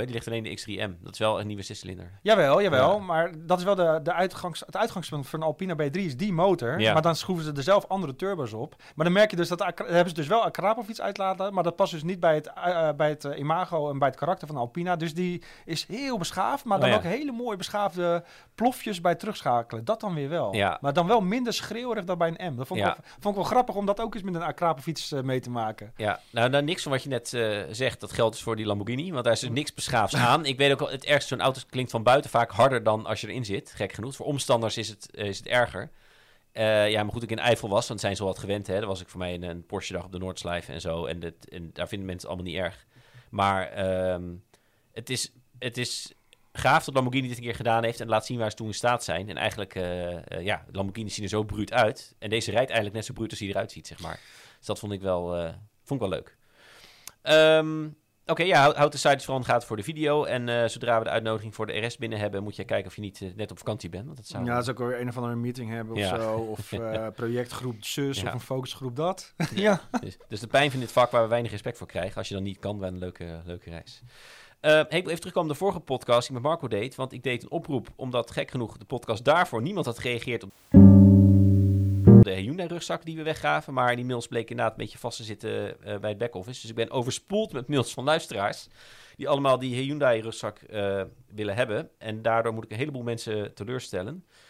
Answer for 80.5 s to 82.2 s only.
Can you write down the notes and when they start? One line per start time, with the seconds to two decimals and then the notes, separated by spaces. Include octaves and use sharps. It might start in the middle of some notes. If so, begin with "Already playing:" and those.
80.74 G2 G3 C#4
82.07 A#2 G3 A#3